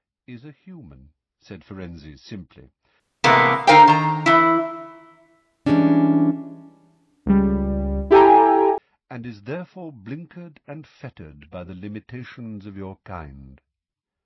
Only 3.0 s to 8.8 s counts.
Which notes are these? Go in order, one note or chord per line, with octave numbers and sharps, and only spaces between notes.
A2 C3 E3 G#3 A#3 B3
D3 D#4 A#4 C5 F5 G5
D#3 A#5
E3 E4
E3 F3 G3 G#3 C#4 D4
C#2 G3
E4 G4 A4 G5 G#5 A#5